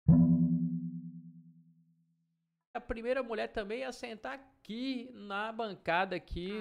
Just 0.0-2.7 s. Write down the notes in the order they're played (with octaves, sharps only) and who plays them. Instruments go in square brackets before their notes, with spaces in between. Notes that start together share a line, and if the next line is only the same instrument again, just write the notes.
[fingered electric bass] E3 F3 A#3 B3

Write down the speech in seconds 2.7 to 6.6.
a primeira mulher também a sentar aqui na bancada aqui